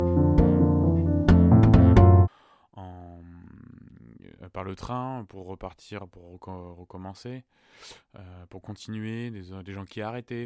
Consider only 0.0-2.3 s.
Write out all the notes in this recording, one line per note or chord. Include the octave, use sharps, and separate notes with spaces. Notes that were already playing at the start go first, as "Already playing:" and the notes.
Already playing: F2 F3
D3
F2 A#3
D3
E3
D4
F2 A3
A2
E2
F2 A3
F#2 F4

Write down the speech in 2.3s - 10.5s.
euh, par le train pour repartir, pour recommencer, euh, pour continuer, des, des, gens qui arrêtaient.